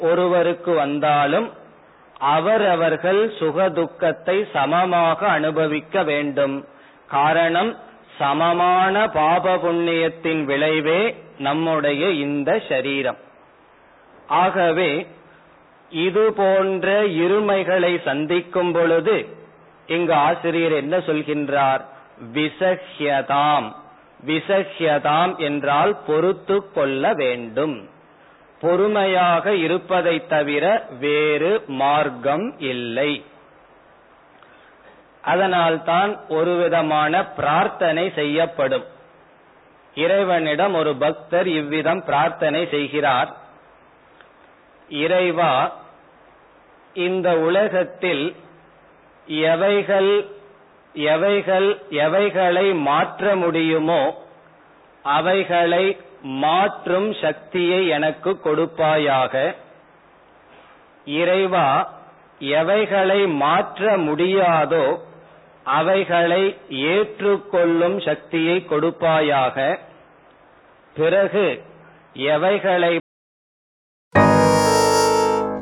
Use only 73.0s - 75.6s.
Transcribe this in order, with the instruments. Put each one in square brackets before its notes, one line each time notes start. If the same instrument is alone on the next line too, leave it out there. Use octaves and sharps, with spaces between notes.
[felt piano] G#1 A#6 [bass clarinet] E3 [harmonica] A#4 [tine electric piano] B4 D#5 G#5
[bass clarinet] A4